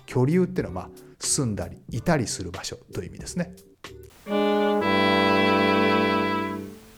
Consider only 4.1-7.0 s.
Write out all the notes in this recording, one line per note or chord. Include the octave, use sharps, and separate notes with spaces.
G#3 D4
G2 A3 E4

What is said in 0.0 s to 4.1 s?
居留っていうのはまあ住んだりいたりする場所という意味ですね。